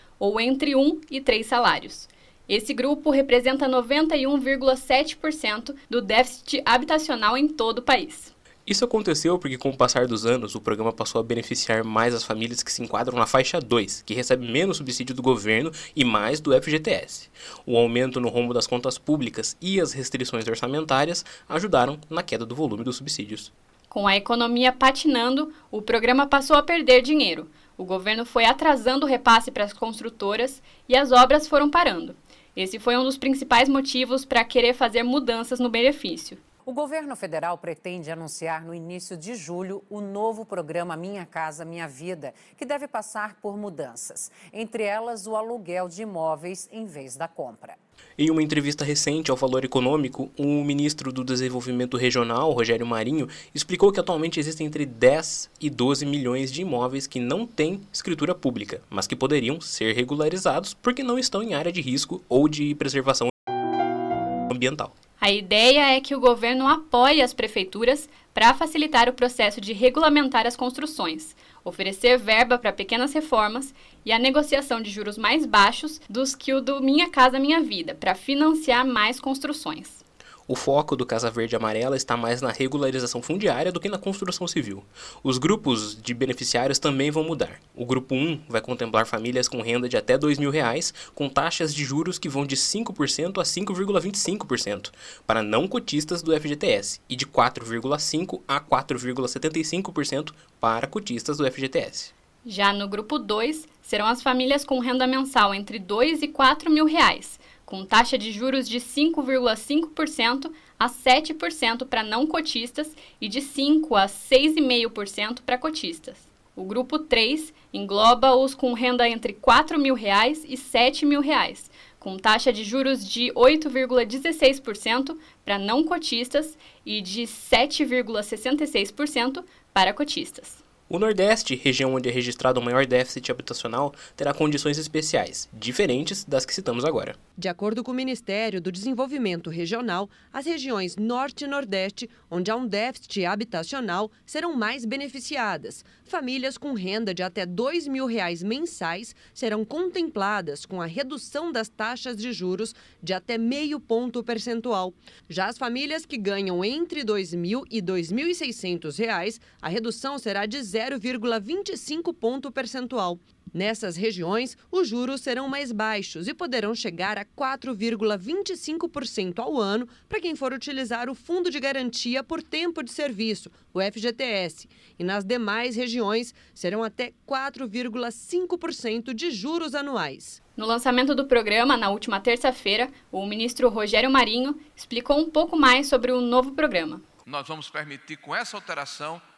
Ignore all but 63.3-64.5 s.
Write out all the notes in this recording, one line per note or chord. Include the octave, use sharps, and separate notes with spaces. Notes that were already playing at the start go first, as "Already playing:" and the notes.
B2 G5
E4
G5
B2 F5
E4
B1 F5
B3